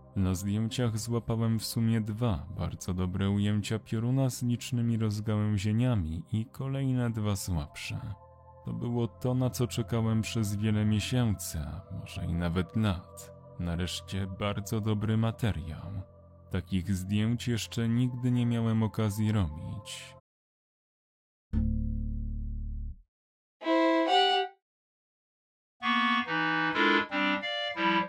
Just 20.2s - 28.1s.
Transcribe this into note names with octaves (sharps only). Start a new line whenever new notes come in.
D1
E4 C5
G4 F#5
A#3 B3 C#6
E3 D#4
G#3 D4 E4 F4 A4 A#4
G3 C4 D4
D5 F5
F3 G3 E4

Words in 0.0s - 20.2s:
Na zdjęciach złapałem w sumie dwa bardzo dobre ujęcia pioruna z licznymi rozgałęzieniami i kolejne dwa słabsze. To było to, na co czekałem przez wiele miesięcy, a może i nawet lat. Nareszcie bardzo dobry materiał. Takich zdjęć jeszcze nigdy nie miałem okazji robić.